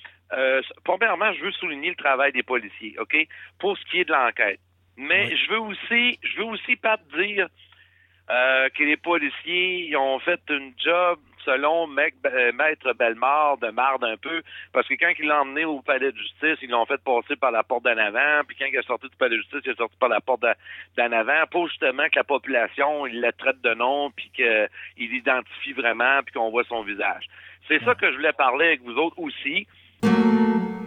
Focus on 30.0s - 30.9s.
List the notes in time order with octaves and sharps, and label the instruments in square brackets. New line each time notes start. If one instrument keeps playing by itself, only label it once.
[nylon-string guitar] F#3 A3 A#3